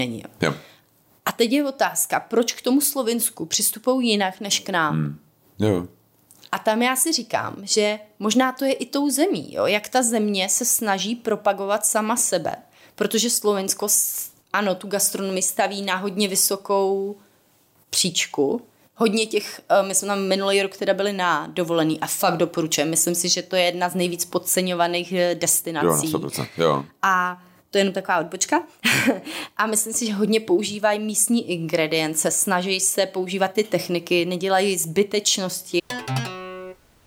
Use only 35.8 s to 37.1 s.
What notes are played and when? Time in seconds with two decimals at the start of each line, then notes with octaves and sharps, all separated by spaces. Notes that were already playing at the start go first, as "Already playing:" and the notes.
35.90 B3
35.99 A2
36.08 C3
36.16 A#3
36.25 F#3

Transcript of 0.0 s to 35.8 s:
není. Jo. Jo. A teď je otázka, proč k tomu Slovinsku přistupují jinak než k nám? Hmm. Jo. A tam já si říkám, že možná to je i tou zemí, jo? jak ta země se snaží propagovat sama sebe. Protože Slovensko, ano, tu gastronomii staví na hodně vysokou příčku, hodně těch, eh, my jsme tam minulý rok teda byli na dovolený a fakt doporučujem. Myslím si, že to je jedna z nejvíc podceňovaných eh, destinací. Jo, 100%, jo. A to je jenom taková odbočka. a myslím si, že hodně používají místní ingredience, snaží se používat ty techniky, nedělají zbytečnosti